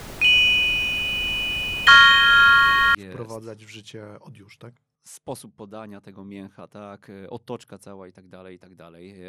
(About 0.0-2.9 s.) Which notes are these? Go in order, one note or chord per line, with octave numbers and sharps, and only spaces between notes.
D#7 F#7
C#6 F6 G#6 A#6 G7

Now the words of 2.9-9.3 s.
wprowadzać w życie od już, tak? sposób podania tego mięcha, tak, e, otoczka cała i tak dalej, i tak dalej.